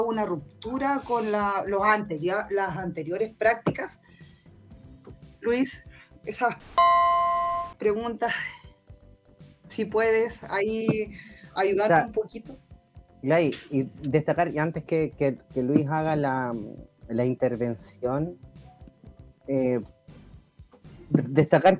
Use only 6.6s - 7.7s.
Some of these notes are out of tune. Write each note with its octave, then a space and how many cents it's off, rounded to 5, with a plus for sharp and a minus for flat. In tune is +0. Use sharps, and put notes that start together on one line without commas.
F5 -35 C6 +0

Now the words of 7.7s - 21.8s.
preguntas, si puedes ahí ayudar un poquito. y destacar, y antes que, que, Luis haga la, la intervención, eh, destacar